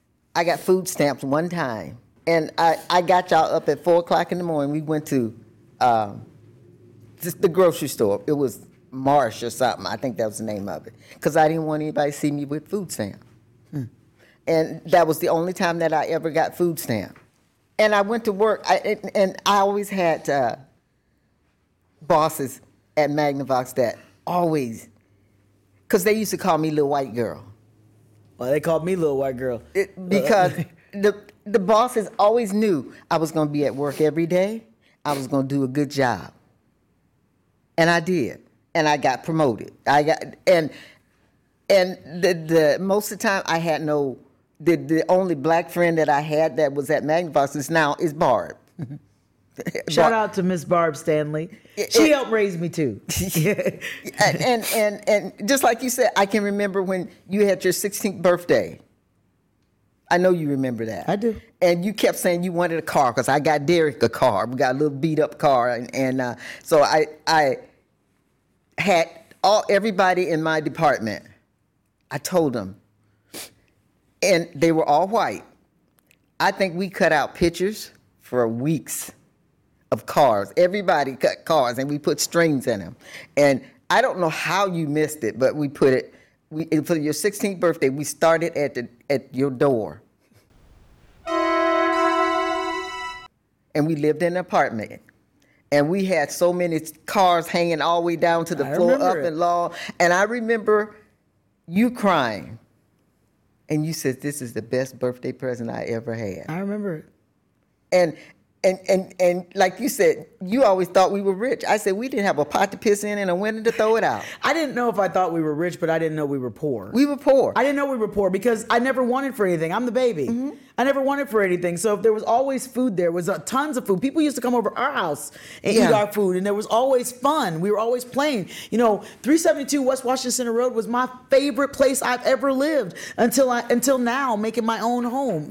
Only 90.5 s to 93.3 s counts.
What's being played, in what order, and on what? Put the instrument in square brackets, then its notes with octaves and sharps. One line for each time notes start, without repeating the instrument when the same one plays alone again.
[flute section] E4 F#4 C6 [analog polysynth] D#5 [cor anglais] E5 [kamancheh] F#5
[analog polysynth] B5 E6